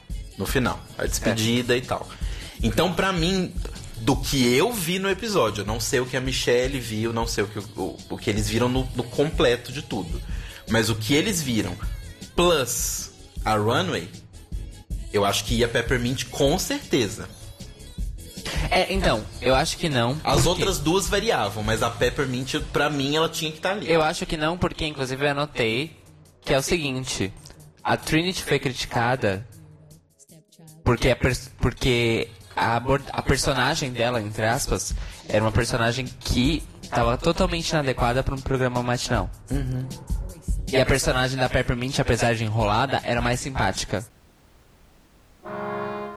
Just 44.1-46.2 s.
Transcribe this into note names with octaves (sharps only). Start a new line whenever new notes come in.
A2 C#3 F#3 G#3 F4